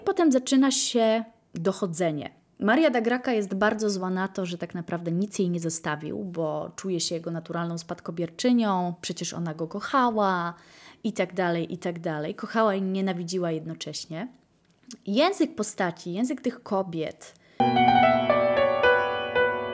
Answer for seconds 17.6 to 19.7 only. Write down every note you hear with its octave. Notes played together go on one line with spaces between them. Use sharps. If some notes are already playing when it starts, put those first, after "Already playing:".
Already playing: B2 A#3 B4 G5
F#5
G5
F#5
E5
D5
C#5
B4
B4